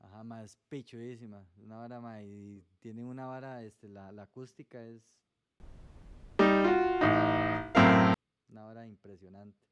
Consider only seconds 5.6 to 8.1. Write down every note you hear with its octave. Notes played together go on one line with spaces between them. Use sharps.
G3 D#4
F4 F#4
A1 D#4
F#2 A2 C4 E4 A#4 F5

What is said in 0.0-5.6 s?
Ajá, ma, es pichudísima. Una vara, ma, y tiene una vara, este, la, la acústica es